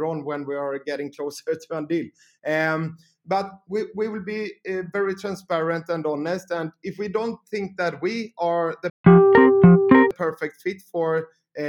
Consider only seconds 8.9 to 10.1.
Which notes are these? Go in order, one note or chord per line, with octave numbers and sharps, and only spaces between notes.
F3 G4
C4 A#4
F3
C4 A#4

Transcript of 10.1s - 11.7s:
perfect fit for uh,